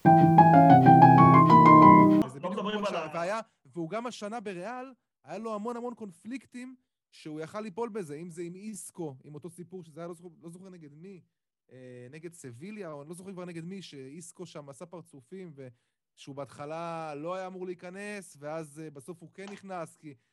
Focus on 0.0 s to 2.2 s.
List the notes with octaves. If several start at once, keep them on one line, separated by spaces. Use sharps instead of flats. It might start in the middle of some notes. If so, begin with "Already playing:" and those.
E3 G5
E3
E3 G#5
C#4 F5
C3 F#5
E3 G5
C3 G#5
E3 C#6
D#4 C6
A#3 B5
D#4 C6
G3 B5
D#4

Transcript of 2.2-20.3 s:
לא מדברים על ה... והוא גם השנה בריאל, היה לו המון המון קונפליקטים שהוא יכל ליפול בזה, אם זה עם איסקו, עם אותו סיפור שזה היה לא זוכר, לא זוכר נגד מי, אה, נגד סביליה, או אני לא זוכר כבר נגד מי, שאיסקו שם עשה פרצופים, ושהוא בהתחלה לא היה אמור להיכנס, ואז אה, בסוף הוא כן נכנס, כי